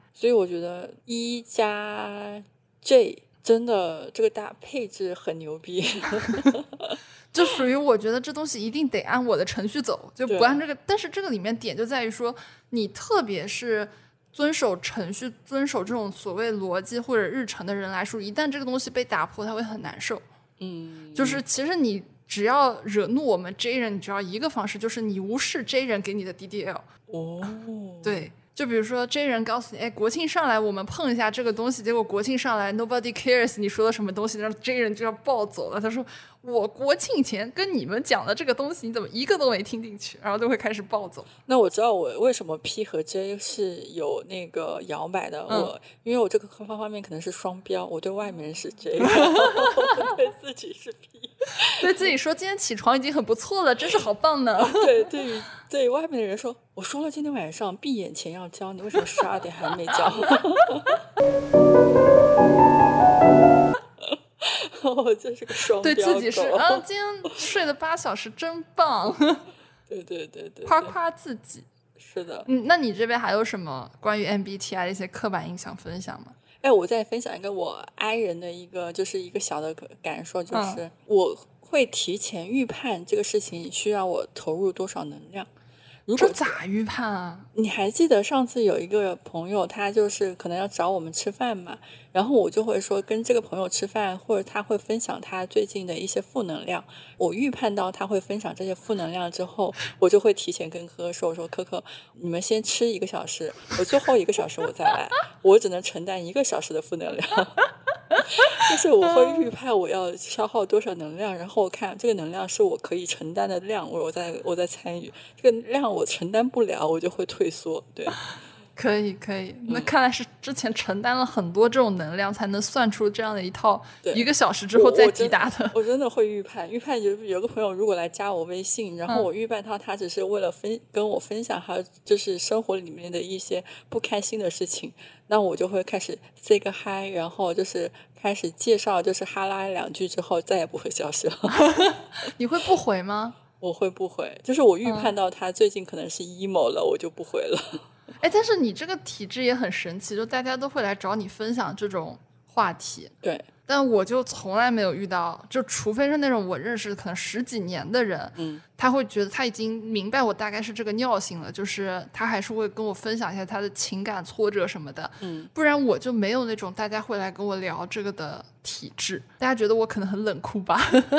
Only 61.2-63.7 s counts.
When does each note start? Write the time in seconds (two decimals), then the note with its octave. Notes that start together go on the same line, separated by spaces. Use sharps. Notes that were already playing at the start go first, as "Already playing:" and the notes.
Already playing: D3 C#5
61.53 D3 F#3 B3 D5
61.74 B4
61.96 C5
62.06 C#5
62.17 D5
62.37 D3 F#3 B3 G#5
62.58 A5
62.79 G#5
63.00 F#5
63.21 D3 F#3 B3 E5
63.42 F5